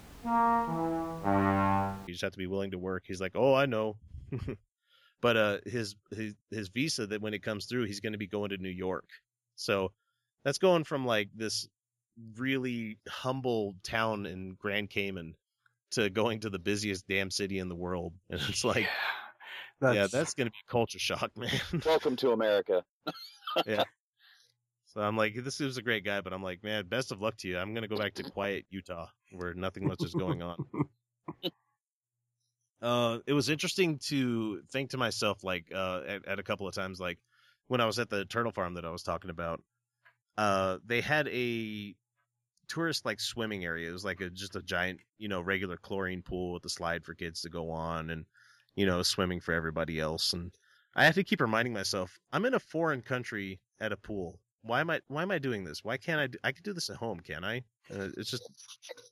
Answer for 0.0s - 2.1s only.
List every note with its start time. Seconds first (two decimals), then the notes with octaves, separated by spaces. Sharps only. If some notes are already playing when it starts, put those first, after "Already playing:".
0.24 A#3
0.67 E3
1.23 G2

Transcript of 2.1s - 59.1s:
You just have to be willing to work. He's like, oh, I know. but uh, his his his visa that when it comes through, he's going to be going to New York. So that's going from like this really humble town in Grand Cayman to going to the busiest damn city in the world. And it's like, That's, yeah, that's going to be culture shock, man. Welcome to America. yeah. So I'm like, this is a great guy, but I'm like, man, best of luck to you. I'm going to go back to quiet Utah where nothing much is going on. uh, it was interesting to think to myself, like, uh, at, at a couple of times, like when I was at the turtle farm that I was talking about, uh, they had a tourist like swimming area. It was like a, just a giant, you know, regular chlorine pool with a slide for kids to go on and, you know, swimming for everybody else. And I have to keep reminding myself, I'm in a foreign country at a pool. Why am I, why am I doing this? Why can't I, do, I could do this at home, can I? Uh, it's just,